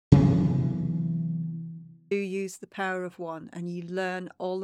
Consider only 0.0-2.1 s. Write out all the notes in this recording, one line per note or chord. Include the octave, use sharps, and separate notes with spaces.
C3 E3 F#3 B3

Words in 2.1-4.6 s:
use the power of one and you learn all